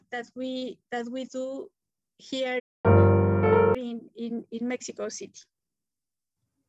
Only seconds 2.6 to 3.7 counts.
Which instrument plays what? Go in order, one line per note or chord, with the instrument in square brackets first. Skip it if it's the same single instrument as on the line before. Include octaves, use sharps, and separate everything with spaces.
[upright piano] G1 G2 F3 A#4
A4
A#4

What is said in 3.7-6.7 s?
in, in, in Mexico City.